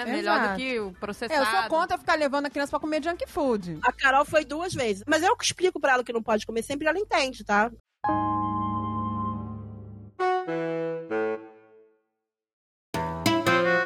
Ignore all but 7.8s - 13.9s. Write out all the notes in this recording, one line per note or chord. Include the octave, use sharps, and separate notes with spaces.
D2 G#2 G3 D#4 G#5 C6
F#4
E3
A2
E2
E4
F3 C4
F#4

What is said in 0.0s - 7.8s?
Melhor Exato. do que o É, processado. eu sou contra ficar levando a criança pra comer junk food. A Carol foi duas vezes. Mas eu que explico pra ela que não pode comer sempre, ela entende, tá?